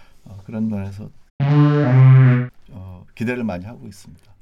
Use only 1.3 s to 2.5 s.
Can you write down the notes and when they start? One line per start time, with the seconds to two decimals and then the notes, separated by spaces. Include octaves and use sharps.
1.40 C#3
1.48 D3
1.84 B2
1.91 C3
2.25 B2